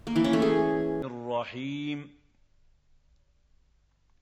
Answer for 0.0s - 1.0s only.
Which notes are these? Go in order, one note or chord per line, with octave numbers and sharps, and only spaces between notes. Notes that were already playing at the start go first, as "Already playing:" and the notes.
A#3
E3
C#4
A3
G#4